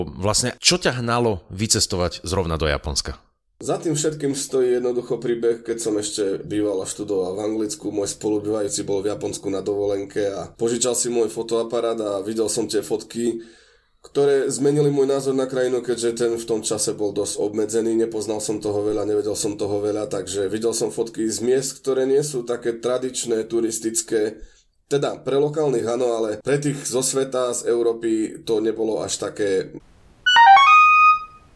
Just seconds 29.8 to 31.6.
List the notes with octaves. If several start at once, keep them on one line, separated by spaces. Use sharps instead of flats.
F#6
A#5
G5
C#6
D#6